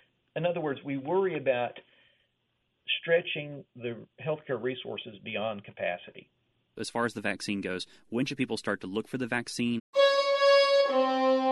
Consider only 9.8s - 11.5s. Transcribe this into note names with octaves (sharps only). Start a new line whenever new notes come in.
C#5
C#5
C4